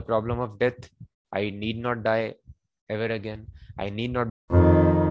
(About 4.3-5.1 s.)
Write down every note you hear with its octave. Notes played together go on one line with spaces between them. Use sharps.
F2 D#3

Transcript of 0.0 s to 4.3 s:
problem of death. I need not die ever again. I need not